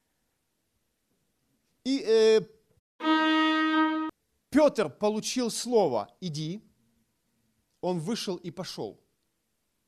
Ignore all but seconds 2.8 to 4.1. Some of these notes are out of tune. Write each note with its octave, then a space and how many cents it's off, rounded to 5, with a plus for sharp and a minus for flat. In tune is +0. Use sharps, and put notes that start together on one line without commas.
D#4 +15